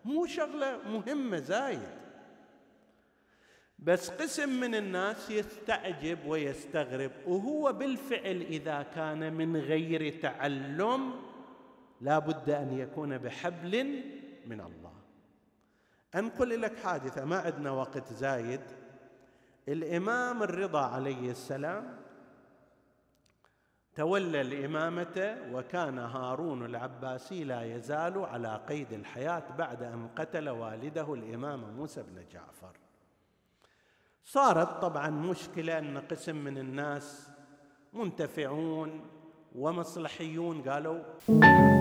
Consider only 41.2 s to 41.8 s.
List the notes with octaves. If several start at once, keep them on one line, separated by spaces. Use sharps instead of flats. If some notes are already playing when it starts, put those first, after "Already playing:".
D#3 A3
F#2 A5 A6
C#3 G#3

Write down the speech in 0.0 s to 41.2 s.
مو شغلة مهمة زايد. بس قسم من الناس يستعجب ويستغرب وهو بالفعل إذا كان من غير تعلم لا بد أن يكون بحبل من الله. انقل لك حادثة ما عندنا وقت زايد. الإمام الرضا عليه السلام تولى الامامه وكان هارون العباسي لا يزال على قيد الحياة بعد أن قتل والده الإمام موسى بن جعفر. صارت طبعا مشكلة أن قسم من الناس منتفعون ومصلحيون. قالوا